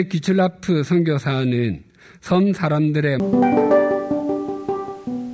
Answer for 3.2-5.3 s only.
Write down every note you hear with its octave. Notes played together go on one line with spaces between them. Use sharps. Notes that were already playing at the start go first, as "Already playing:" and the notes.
Already playing: G3
B3
G5
D4 A4
G4 D5
G4
D4
G4
G4
G4
G4
B3